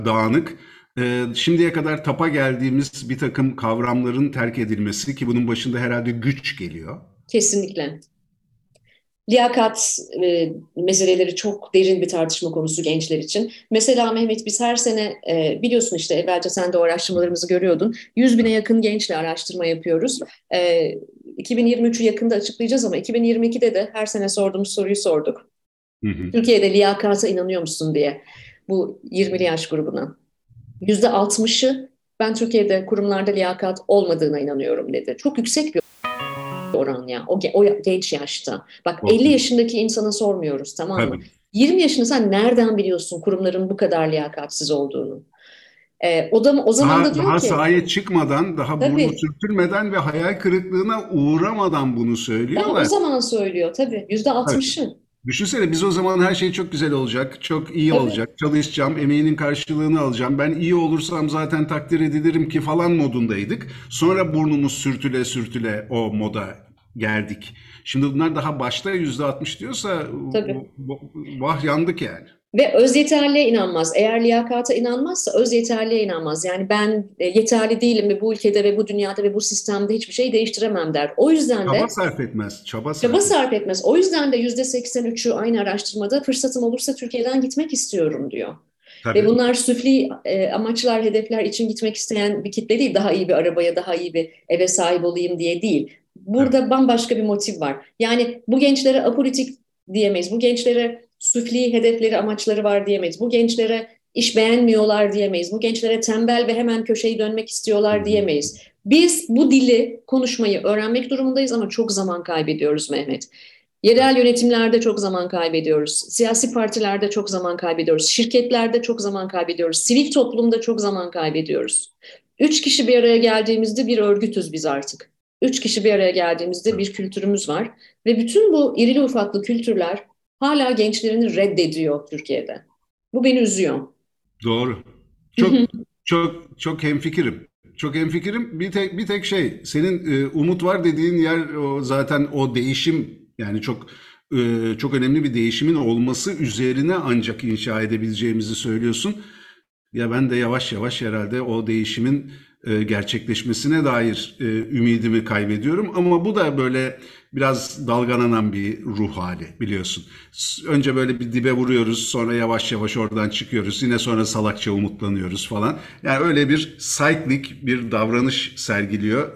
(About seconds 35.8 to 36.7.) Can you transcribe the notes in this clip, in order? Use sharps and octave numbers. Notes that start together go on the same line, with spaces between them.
B3 D#5
C#3 C#5
C#3
F#3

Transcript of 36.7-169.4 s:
oran ya o, o genç yaşta. Bak okay. 50 yaşındaki insana sormuyoruz tamam mı? Tabii. 20 yaşında sen nereden biliyorsun kurumların bu kadar liyakatsiz olduğunu? Ee, o da o zaman daha, da diyor daha ki sahaya çıkmadan, daha tabii, burnu sürtülmeden ve hayal kırıklığına uğramadan bunu söylüyorlar. Daha o zaman söylüyor tabii. Yüzde altmışı. Evet. Düşünsene biz o zaman her şey çok güzel olacak, çok iyi evet. olacak, çalışacağım, emeğinin karşılığını alacağım. Ben iyi olursam zaten takdir edilirim ki falan modundaydık. Sonra burnumuz sürtüle sürtüle o moda geldik. Şimdi bunlar daha başta yüzde altmış diyorsa Tabii. vah yandık yani. Ve öz yeterliğe inanmaz. Eğer liyakata inanmazsa öz yeterliğe inanmaz. Yani ben e, yeterli değilim ve bu ülkede ve bu dünyada ve bu sistemde hiçbir şey değiştiremem der. O yüzden de... Çaba sarf etmez. Çaba sarf, çaba sarf etmez. O yüzden de yüzde 83'ü aynı araştırmada fırsatım olursa Türkiye'den gitmek istiyorum diyor. Tabii. Ve bunlar süfli e, amaçlar, hedefler için gitmek isteyen bir kitle değil. Daha iyi bir arabaya, daha iyi bir eve sahip olayım diye değil. Burada evet. bambaşka bir motiv var. Yani bu gençlere apolitik diyemeyiz. Bu gençlere süfli hedefleri, amaçları var diyemeyiz. Bu gençlere iş beğenmiyorlar diyemeyiz. Bu gençlere tembel ve hemen köşeyi dönmek istiyorlar diyemeyiz. Biz bu dili konuşmayı öğrenmek durumundayız ama çok zaman kaybediyoruz Mehmet. Yerel yönetimlerde çok zaman kaybediyoruz. Siyasi partilerde çok zaman kaybediyoruz. Şirketlerde çok zaman kaybediyoruz. Sivil toplumda çok zaman kaybediyoruz. Üç kişi bir araya geldiğimizde bir örgütüz biz artık. Üç kişi bir araya geldiğimizde bir kültürümüz var. Ve bütün bu irili ufaklı kültürler hala gençlerini reddediyor Türkiye'de. Bu beni üzüyor. Doğru. Çok çok çok hemfikirim. Çok hemfikirim. Bir tek bir tek şey, senin e, umut var dediğin yer o zaten o değişim yani çok e, çok önemli bir değişimin olması üzerine ancak inşa edebileceğimizi söylüyorsun. Ya ben de yavaş yavaş herhalde o değişimin e, gerçekleşmesine dair e, ümidimi kaybediyorum. Ama bu da böyle biraz dalgalanan bir ruh hali biliyorsun. Önce böyle bir dibe vuruyoruz sonra yavaş yavaş oradan çıkıyoruz. Yine sonra salakça umutlanıyoruz falan. Yani öyle bir cyclic bir davranış sergiliyor